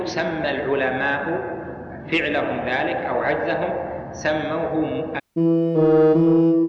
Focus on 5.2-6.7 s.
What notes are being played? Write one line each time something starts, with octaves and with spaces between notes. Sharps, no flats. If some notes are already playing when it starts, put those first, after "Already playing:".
E3
D#3
E3